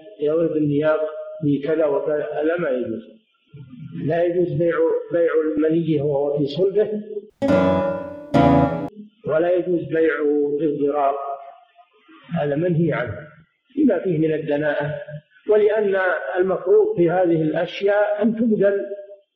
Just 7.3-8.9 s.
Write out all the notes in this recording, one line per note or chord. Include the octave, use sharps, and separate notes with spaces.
C#4
F#2 E3 D4
E2 C#3 E3 D4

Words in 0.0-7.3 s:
يضرب النياق بكذا وكذا هذا ما يجوز. لا يجوز بيع بيع المني وهو في صلبه.